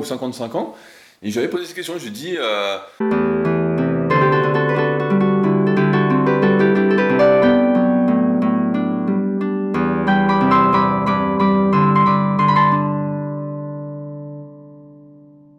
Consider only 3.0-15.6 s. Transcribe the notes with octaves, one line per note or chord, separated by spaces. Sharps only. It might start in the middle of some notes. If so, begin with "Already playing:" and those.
Already playing: A3 G4 A4 B4
E2
E3
C3
D3 A4 C5
G4
F#4 A4
D3
F#4 A4
B4
D4 F#4 A4
F#4
G3
F#4
D3 E4
A4
D3 E4 G4
F#4 A4
C4
G4 B4
G3 F#4 A4
E4 G4
D4 E4 G4
A4
G4 B4
C3
D5 F#5
B3 G5 B5
F#3
A2
A2
D4
G3
D4
E2
G3 G5 B5
B5 D6
C3
C6 E6
G2 B5 D6
G2 B5 D6
G3 B5 D6
D3 C6 E6
C6
D3 B5 D6
D3 C6
B5
A5 C6
D4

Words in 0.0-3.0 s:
55 ans. Et je lui avais posé cette question, je lui ai dit, euh,